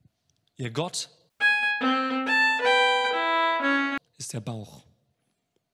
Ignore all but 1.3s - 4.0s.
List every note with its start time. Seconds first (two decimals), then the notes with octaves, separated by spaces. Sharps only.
1.40 G#5
1.81 C4
2.26 A5
2.61 B4 G5
3.13 E4
3.62 C#4